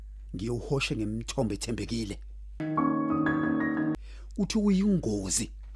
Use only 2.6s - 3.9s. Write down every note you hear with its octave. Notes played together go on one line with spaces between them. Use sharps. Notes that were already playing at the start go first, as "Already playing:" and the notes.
Already playing: D#3 G#6
A#3 C#4 C#6
D#3 D#6
G#6
A#3 C#4 G#6
A#6
D#3 G#6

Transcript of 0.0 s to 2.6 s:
ngiyuhoshe ngemthombo ethembekile.